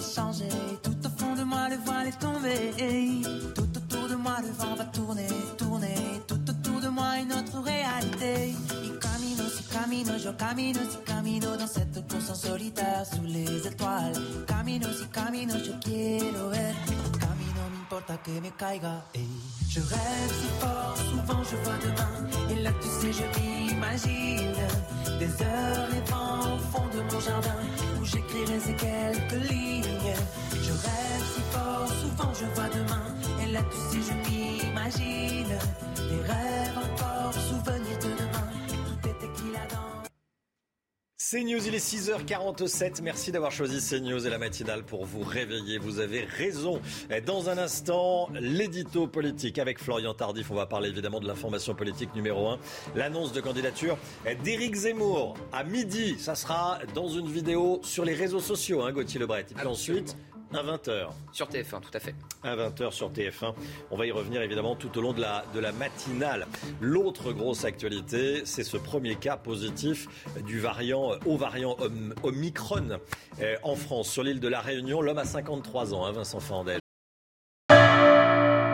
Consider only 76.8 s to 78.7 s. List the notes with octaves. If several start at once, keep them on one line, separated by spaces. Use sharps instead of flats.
A#1 D5 E5 G#6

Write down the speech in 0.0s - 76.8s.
changé. Tout au fond de moi, le est tombé. Tout autour de moi, le vent va tourner, tourner. Moi, une autre réalité. Y camino, si camino, yo camino, si camino dans cette course solitaire sous les étoiles. Camino, si camino, yo quiero ver. Camino, me importa que me caiga. ey. Je rêve si fort, souvent je vois demain. Et là, tu sais, je m'imagine des heures et vents au fond de mon jardin où j'écrirai ces quelques lignes. Je rêve si fort, souvent je vois demain. Et là, tu sais, je m'imagine des rêves encore, souvenirs de demain. Tout est tequila dans. CNews, il est 6h47. Merci d'avoir choisi CNews et la matinale pour vous réveiller. Vous avez raison. Dans un instant, l'édito politique avec Florian Tardif. On va parler évidemment de l'information politique numéro 1. L'annonce de candidature d'Éric Zemmour à midi. Ça sera dans une vidéo sur les réseaux sociaux, hein, Gauthier Lebret. Et puis ensuite, à 20h. Sur TF1, tout à fait. À 20h sur TF1. On va y revenir évidemment tout au long de la, de la matinale. L'autre grosse actualité, c'est ce premier cas positif du variant, au variant Om- Omicron euh, en France. Sur l'île de la Réunion, l'homme a 53 ans, hein, Vincent Fandel.